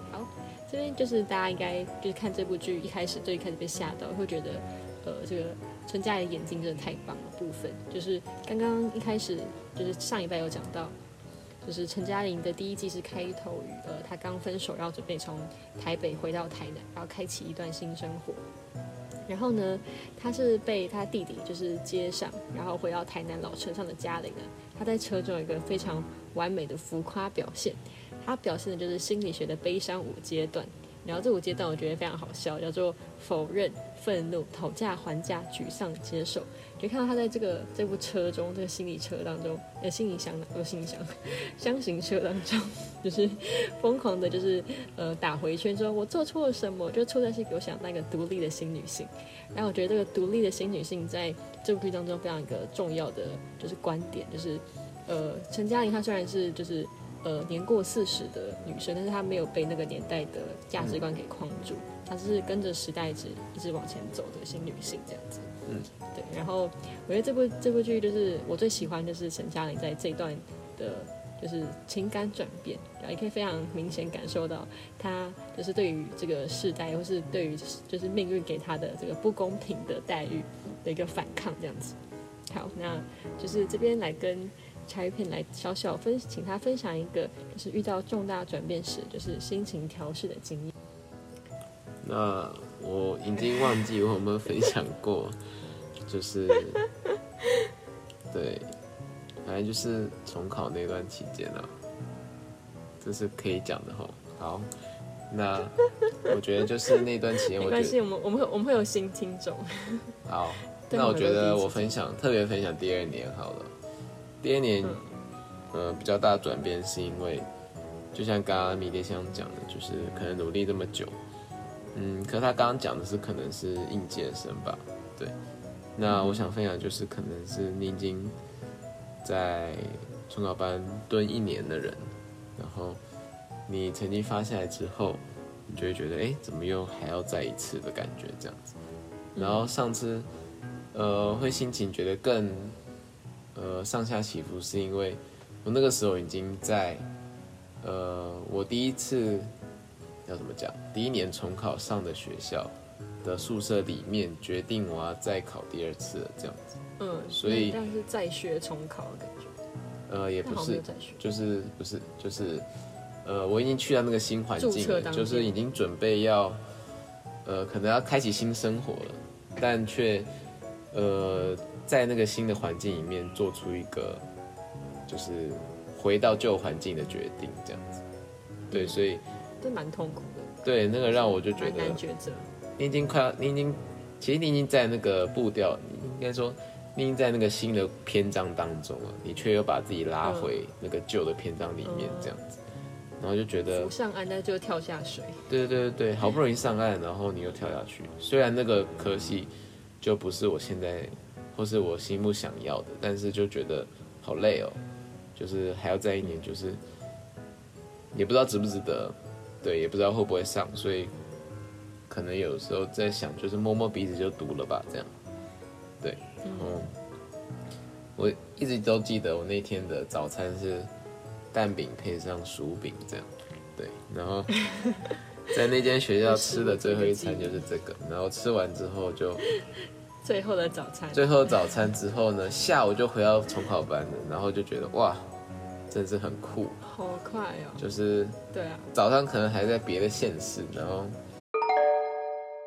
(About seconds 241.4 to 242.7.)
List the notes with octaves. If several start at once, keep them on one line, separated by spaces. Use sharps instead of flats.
A4
A#5
F#5
D5